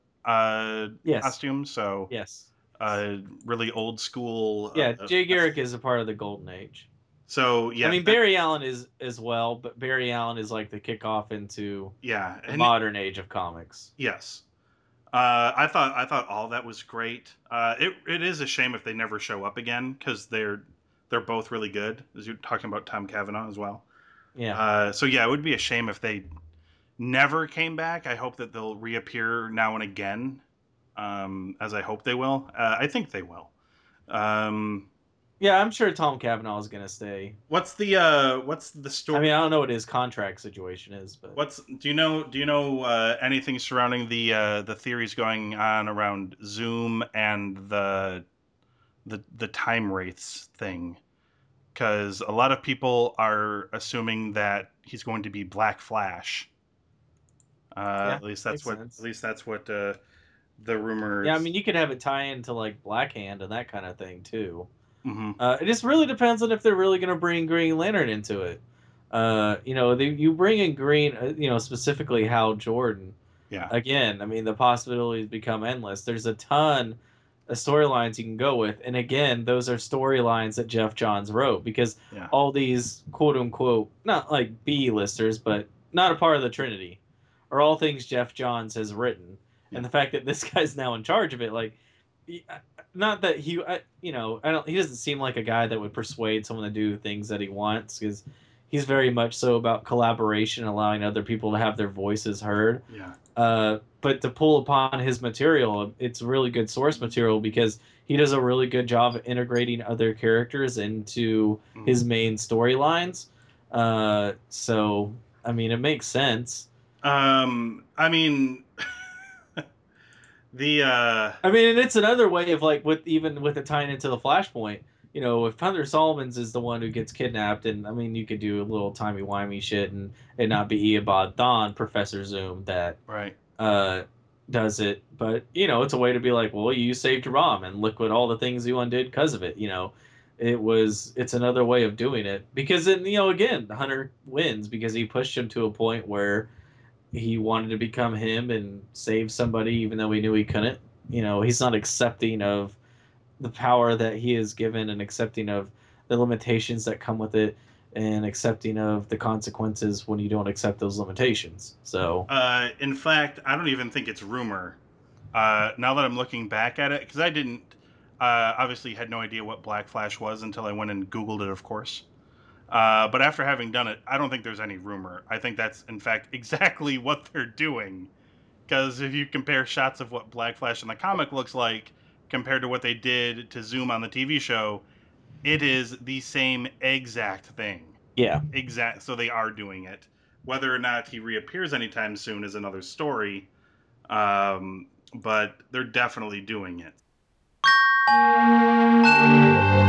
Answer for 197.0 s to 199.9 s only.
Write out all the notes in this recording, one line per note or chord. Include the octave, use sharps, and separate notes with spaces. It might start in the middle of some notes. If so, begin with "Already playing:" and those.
C#6 G6 A#6
A#3 G#5
D3 A#3 G4 A5 F#6 E7
G2 C5